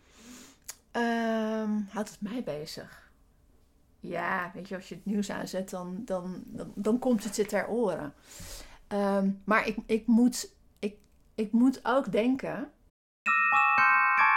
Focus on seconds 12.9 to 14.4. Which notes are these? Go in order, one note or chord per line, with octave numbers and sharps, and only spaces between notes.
D6 E6 F6 A#6 D#7 E7
G#5 C#6 D6 E6 E7
C6 F6 G6 C#7
A5 C#6 D6 G#6 A6 D7